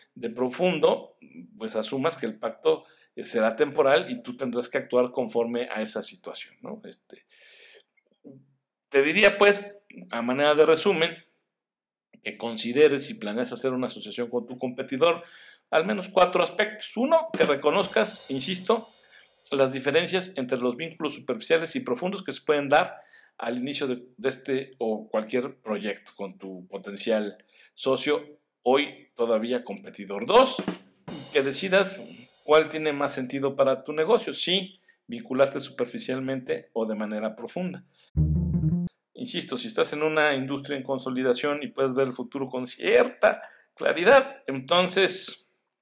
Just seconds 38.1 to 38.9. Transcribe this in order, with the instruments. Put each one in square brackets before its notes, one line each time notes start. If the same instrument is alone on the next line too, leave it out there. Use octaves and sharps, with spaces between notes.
[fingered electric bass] D#2 D3 D#3
F3
F3
D#3
F3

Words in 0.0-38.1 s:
de profundo, pues asumas que el pacto será temporal y tú tendrás que actuar conforme a esa situación, ¿no? Este, te diría, pues, a manera de resumen, que consideres si planeas hacer una asociación con tu competidor, al menos cuatro aspectos. Uno, que reconozcas, insisto, las diferencias entre los vínculos superficiales y profundos que se pueden dar al inicio de, este o cualquier proyecto con tu potencial socio, hoy todavía competidor. Dos, que decidas cuál tiene más sentido para tu negocio, si vincularte superficialmente o de manera profunda.